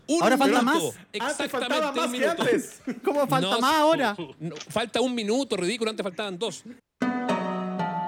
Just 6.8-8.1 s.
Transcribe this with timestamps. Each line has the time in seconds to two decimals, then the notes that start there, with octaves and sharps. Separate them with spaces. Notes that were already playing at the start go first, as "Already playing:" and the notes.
7.02 B3
7.29 F#3 D#5 A#5
7.79 F3